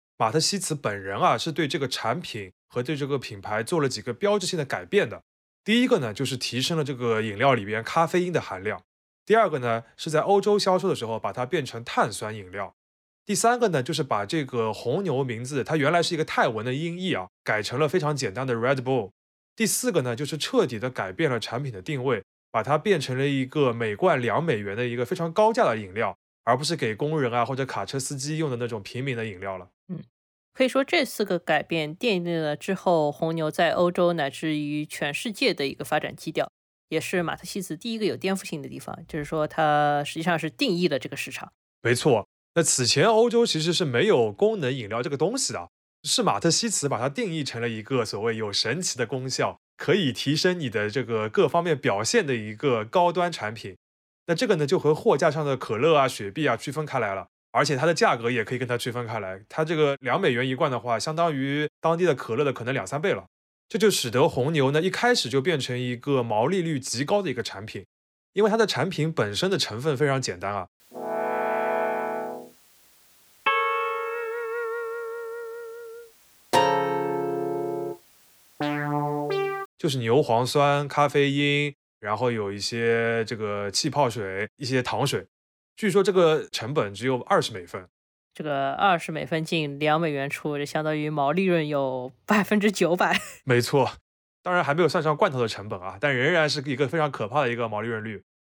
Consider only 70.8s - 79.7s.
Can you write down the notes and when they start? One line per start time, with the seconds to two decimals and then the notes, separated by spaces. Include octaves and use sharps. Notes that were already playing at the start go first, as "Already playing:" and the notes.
70.94 B2 E3 A3
73.46 A4 A#4 C#5
76.53 C#3 F3 A4 A#5
78.60 D3
79.30 G4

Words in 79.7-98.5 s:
就是牛磺酸、咖啡因，然后有一些这个气泡水、一些糖水。据说这个成本只有二十美分，这个二十美分进两美元出，就相当于毛利润有百分之九百。没错，当然还没有算上罐头的成本啊，但仍然是一个非常可怕的一个毛利润率。